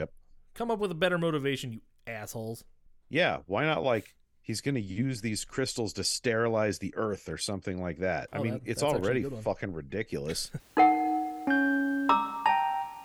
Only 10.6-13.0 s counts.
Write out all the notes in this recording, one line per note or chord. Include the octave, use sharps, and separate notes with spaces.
D#4 A#4 F#5
C#4 G6
A#5 D6 E6
G5 A5 A#5